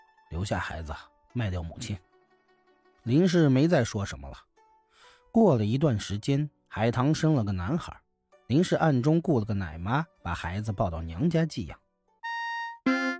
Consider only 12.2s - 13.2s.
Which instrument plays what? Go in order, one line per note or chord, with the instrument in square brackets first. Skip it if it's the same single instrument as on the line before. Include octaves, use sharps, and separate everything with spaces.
[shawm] A#5
[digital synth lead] C4 [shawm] F4